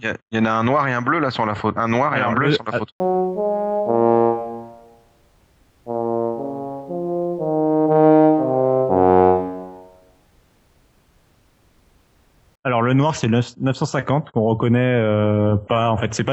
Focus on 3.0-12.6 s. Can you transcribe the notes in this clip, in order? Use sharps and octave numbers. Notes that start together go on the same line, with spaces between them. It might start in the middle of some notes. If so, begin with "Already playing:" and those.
Already playing: F#3
G#3
A#2
A#2
C#3
F3
D#3
D#3
C3
F#2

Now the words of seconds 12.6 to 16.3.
Alors le noir c'est le 9- 950 qu'on reconnaît euh, pas en fait c'est pas